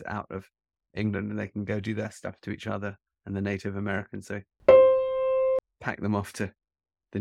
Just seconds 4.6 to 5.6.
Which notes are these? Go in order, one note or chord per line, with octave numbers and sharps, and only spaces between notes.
C5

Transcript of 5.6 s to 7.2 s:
pack them off to the